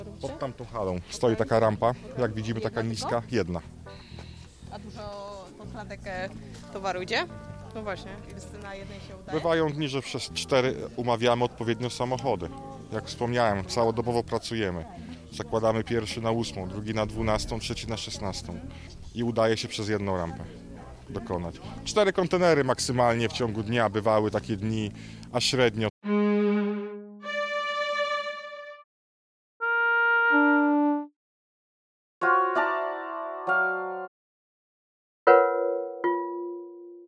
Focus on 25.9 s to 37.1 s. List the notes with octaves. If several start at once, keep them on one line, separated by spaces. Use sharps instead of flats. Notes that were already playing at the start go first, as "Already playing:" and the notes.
G#3
D5
A#4
D4
F4 F#4 C5 C#5
E4 D5 A5 A#5
F#3 F5
F4 A#4 B4 C#5 F#5
F4